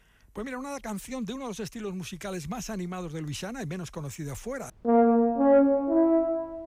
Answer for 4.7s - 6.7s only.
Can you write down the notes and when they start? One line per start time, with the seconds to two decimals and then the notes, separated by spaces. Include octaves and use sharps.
4.86 A#3
5.38 C#4
5.89 E4